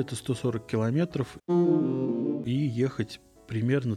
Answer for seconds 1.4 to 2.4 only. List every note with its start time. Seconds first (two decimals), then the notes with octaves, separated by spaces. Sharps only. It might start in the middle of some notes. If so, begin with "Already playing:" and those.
1.49 F3
1.65 D#3
1.81 C3
2.07 A#2
2.22 D3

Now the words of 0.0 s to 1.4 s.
это 140 километров